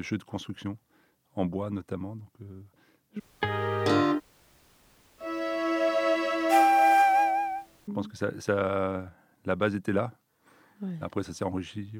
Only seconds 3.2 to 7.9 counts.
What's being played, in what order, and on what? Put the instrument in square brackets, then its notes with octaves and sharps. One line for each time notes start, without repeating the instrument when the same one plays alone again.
[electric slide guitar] G#2 G#4 [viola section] G4 A#4 D#5
[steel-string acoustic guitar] D3 F4
[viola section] E4 C#5 E5
[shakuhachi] G5